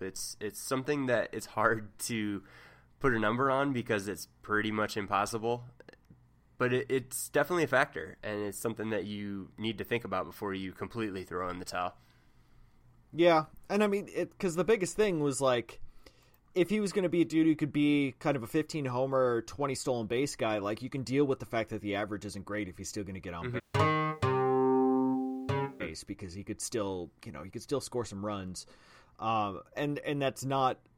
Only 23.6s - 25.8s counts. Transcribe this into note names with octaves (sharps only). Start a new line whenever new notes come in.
C#3
D#3
C3
C#3